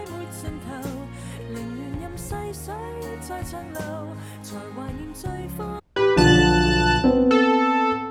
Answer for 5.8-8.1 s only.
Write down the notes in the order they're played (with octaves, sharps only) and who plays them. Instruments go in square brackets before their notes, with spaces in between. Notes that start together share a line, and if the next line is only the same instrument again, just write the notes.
[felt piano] G4 [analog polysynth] B4
[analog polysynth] B1 A5 F#6 [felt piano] D3 F3
[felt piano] B3 C4
[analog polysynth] A4